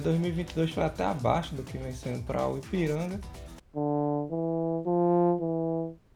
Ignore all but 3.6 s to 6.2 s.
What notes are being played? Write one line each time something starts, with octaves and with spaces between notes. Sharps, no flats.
D3
E3
F3
E3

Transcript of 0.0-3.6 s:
2022 foi até abaixo do que vem sendo para o Ipiranga.